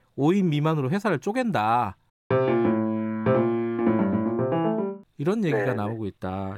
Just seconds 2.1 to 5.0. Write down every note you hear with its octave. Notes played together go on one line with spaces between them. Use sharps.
C3
A#2
A2
C3
A#2
A#2
A2
G2
A2
A#2
C3
E3
A3
G3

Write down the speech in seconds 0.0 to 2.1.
5인 미만으로 회사를 쪼갠다.